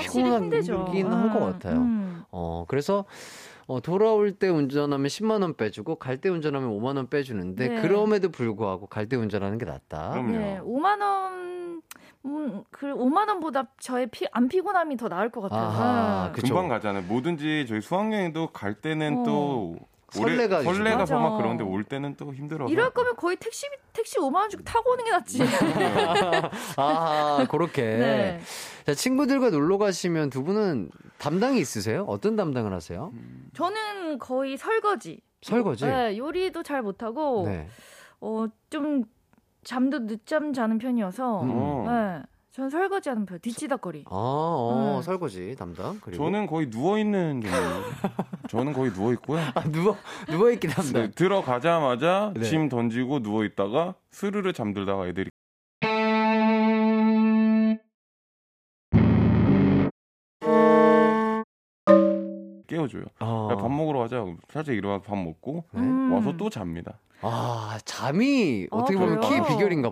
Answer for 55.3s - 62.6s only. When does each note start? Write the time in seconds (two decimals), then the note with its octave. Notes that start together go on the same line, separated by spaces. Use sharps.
55.83 A3 A4
58.93 E2 A2 C3 F#3
59.47 G1 C#3 G3
60.45 D#3 A3
61.87 G3 E4 C#5 D5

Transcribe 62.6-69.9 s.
깨워줘요. 어. 야, 밥 먹으러 가자. 살짝 일어나서 밥 먹고 음. 와서 또 잡니다. 아, 잠이 아, 어떻게 보면 그래요? 키의 비결인가